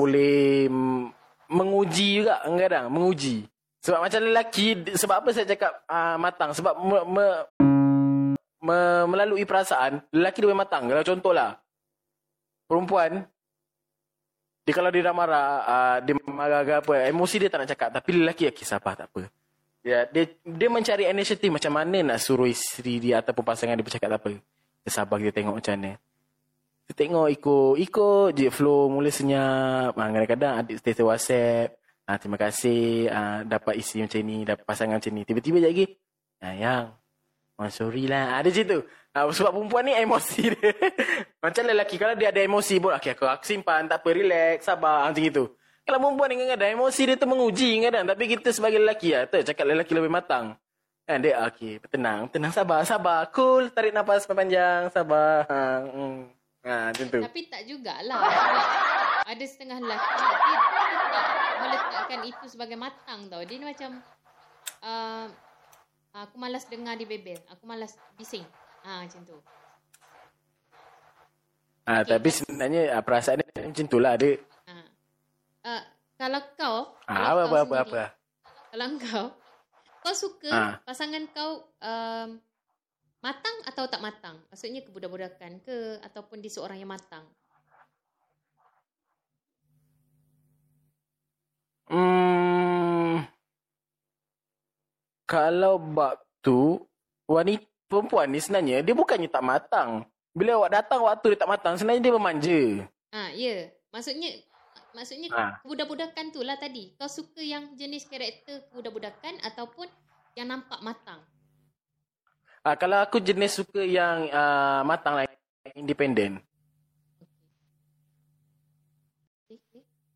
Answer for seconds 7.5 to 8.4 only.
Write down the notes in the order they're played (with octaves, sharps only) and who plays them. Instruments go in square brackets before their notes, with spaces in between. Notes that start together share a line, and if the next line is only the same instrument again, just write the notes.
[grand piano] C#3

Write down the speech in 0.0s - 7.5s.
boleh menguji juga kadang menguji. Sebab macam lelaki sebab apa saya cakap uh, matang? Sebab me, me,